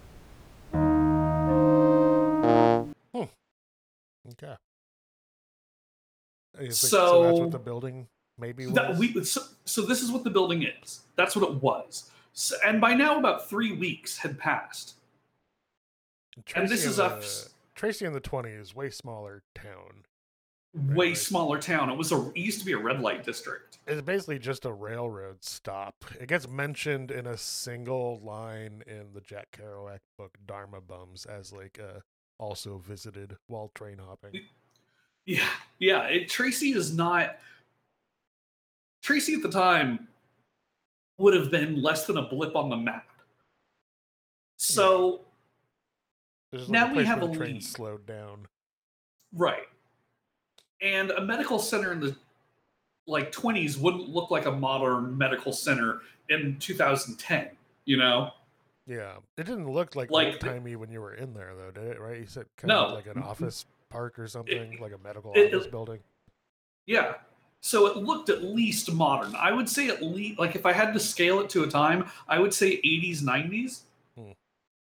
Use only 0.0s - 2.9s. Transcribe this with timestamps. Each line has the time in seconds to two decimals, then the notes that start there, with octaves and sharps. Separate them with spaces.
0.73 D#2 D#4
1.49 D4 C5
2.43 A#2